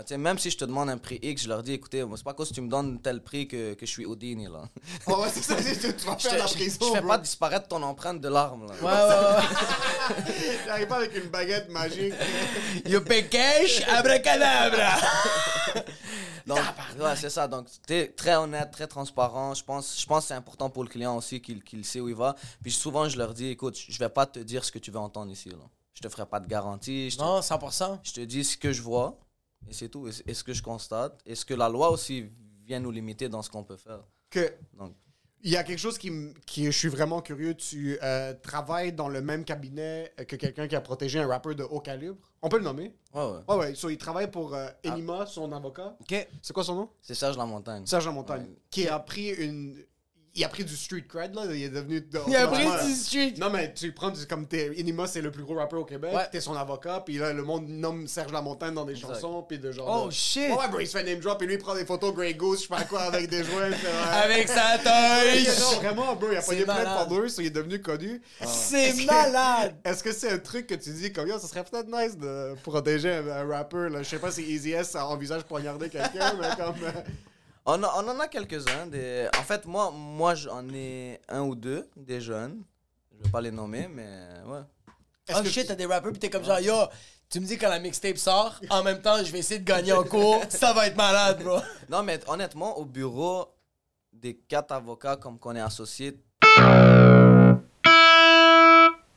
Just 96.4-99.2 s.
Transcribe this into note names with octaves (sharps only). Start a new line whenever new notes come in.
A4
B1
E4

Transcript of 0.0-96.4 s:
un. Tu sais, même si je te demande un prix X, je leur dis, écoutez, c'est pas cause que tu me donnes tel prix que, que je suis Houdini, là. Oh, ouais, c'est ça, tu vas Je, faire la je- prison, je fais bro. pas disparaître ton empreinte de l'arme, là. Ouais, ouais, J'arrive pas avec une baguette magique. You pay cash, abracadabra. Donc, ouais, c'est ça. Donc, t'es très honnête, très transparent. Je pense, je pense que c'est important pour le client aussi qu'il qu'il sait où il va. Puis souvent, je leur dis, écoute, je vais pas te dire ce que tu veux entendre ici, là. Je te ferai pas de garantie. Je te, Non, 100%. Je te dis ce que je vois, et c'est tout. Et ce- et ce que je constate, et ce que la loi aussi vient nous limiter dans ce qu'on peut faire. Que Donc, Il y a quelque chose qui, qui je suis vraiment curieux. Tu euh, travailles dans le même cabinet que quelqu'un qui a protégé un rappeur de haut calibre? On peut le nommer? Ouais, ouais. Ouais, ouais. So, il travaille pour euh, Enima, son avocat. Ok. C'est quoi son nom? C'est Serge La Montagne. Serge Montagne. Ouais. Qui a pris une. Il a pris du street cred, là. Il est devenu. Il a pris du street. Non, mais tu prends du, comme t'es. Enima, c'est le plus gros rappeur au Québec. Ouais. T'es son avocat, puis là, le monde nomme Serge Lamontagne dans des Exact. chansons, puis de genre. Oh de- shit! Ouais, bro, il se fait name drop, et lui, il prend des photos Grey Goose, je sais pas quoi, avec des joints. c'est vrai. Avec sa non, touche! vraiment, bro, il a pas C'est malade. pour deux, so il est devenu connu. C'est Est-ce que- malade! Est-ce que c'est un truc que tu dis comme yo, ça serait peut-être nice de protéger un, un rappeur, là? Je sais pas si Easy S envisage poignarder quelqu'un, mais comme. On, a- on en a quelques-uns. Des... En fait, moi, moi j'en ai un ou deux, des jeunes. Je vais pas les nommer, mais ouais. Est-ce Oh que shit, tu- t'as des rappeurs pis t'es comme genre, yo, tu me dis quand la mixtape sort, en même temps, je vais essayer de gagner en cours, ça va être malade, bro. Non, mais honnêtement, au bureau, des quatre avocats comme qu'on est associés,